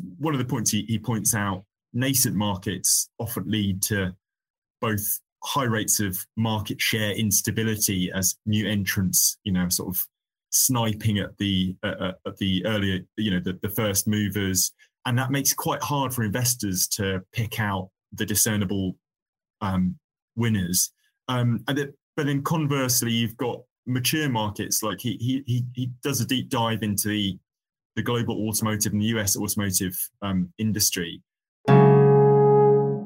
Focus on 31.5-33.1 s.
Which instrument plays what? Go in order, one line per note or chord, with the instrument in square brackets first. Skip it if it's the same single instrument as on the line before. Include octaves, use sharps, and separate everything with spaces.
[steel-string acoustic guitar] C#3 [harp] F#3 G#3 D4 [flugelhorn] G#4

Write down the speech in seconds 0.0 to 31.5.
one of the points he, he points out, nascent markets often lead to both high rates of market share instability as new entrants, you know, sort of sniping at the uh, uh, at the earlier, you know, the, the first movers, and that makes it quite hard for investors to pick out the discernible um, winners. Um, and it, but then conversely, you've got mature markets like he he he, he does a deep dive into the the global automotive and the US automotive um, industry.